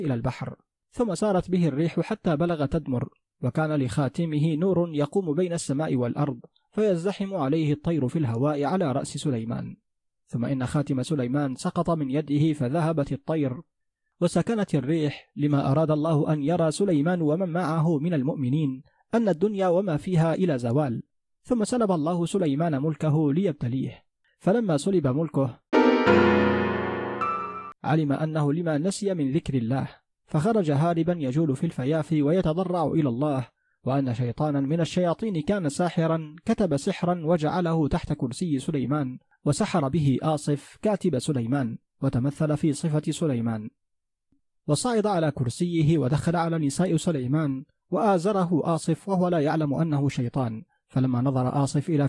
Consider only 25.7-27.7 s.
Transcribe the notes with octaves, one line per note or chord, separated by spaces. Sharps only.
B3 C4 D#4 G4 A4 A#4
F#2 B2 G#3 F4 B4 F6
D6 E6